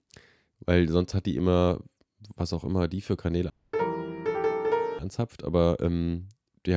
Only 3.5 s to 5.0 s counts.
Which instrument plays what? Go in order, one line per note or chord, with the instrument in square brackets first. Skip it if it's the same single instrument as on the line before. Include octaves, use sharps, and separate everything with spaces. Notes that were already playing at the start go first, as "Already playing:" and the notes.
[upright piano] A4
F2 E3 G3 A#4
A4
G4
A4
A4
A#4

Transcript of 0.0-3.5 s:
weil sonst hat die immer, was auch immer die für Kanäle